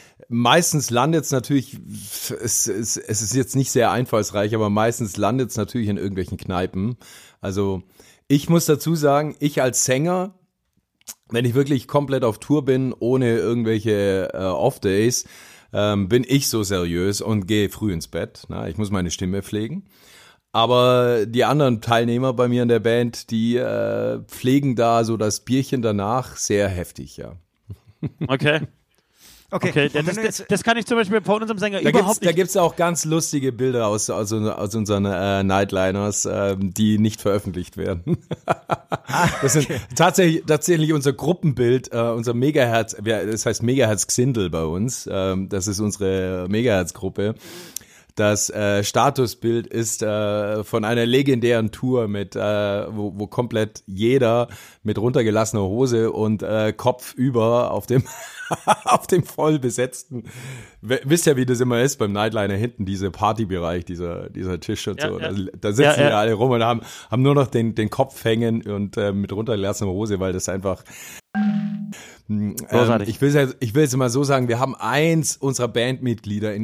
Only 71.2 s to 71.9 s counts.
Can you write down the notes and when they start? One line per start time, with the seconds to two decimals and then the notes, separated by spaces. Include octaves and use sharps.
71.35 G#3
71.42 G3
71.48 E3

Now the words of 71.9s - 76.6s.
ähm, Großartig. ich will es ich will es mal so sagen, wir haben eins unserer Bandmitglieder in